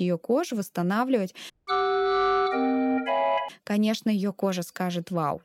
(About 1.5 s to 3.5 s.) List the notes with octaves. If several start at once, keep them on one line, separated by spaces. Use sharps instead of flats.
G4 F#5 D6 E6 F#6
C4 A#4 D#5 G5
C#5 E5 F5 G#5 B5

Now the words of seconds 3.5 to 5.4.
конечно, ее кожа скажет вау.